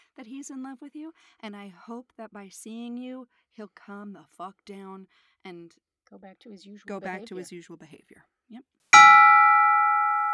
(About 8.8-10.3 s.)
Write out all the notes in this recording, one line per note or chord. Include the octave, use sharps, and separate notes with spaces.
G#5 E6 F6 B6 D7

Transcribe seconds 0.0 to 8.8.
that he's in love with you, and I hope that by seeing you, he'll calm the fuck down and Go back to his usual go back to his usual behavior. Yep.